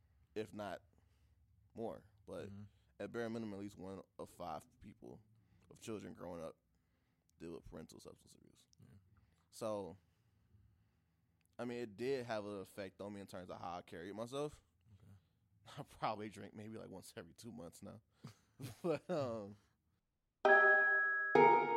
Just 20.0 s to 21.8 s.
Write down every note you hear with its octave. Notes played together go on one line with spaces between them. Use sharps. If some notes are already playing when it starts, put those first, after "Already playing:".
G4 D#5 E6 G#6
G#4 A#4 C#7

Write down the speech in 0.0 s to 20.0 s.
if not more. But Mhm. at bare minimum, at least one of five people of children growing up deal with parental substance abuse. Yeah. So, I mean, it did have an effect on me in terms of how I carried myself. Okay. I probably drink maybe like once every two months now, but um,